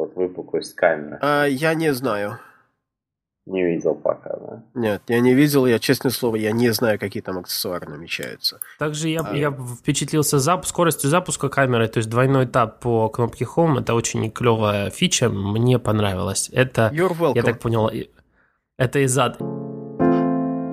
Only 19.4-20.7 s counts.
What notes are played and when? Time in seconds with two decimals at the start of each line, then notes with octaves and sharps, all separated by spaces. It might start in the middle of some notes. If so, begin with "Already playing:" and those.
Already playing: C#3 F3 A3 C#4
19.99 E3 A3 C4 F4